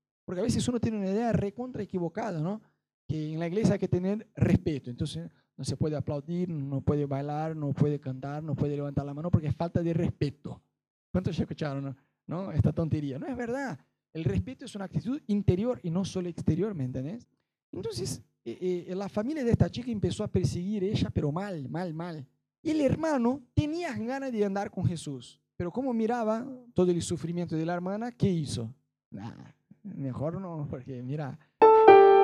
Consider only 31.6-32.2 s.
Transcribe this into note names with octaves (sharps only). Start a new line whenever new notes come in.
A4 A5
G4 G5